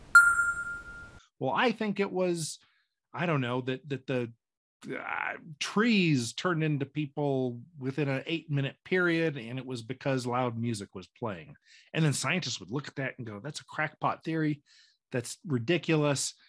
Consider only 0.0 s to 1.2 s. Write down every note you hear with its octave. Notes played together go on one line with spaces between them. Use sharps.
F6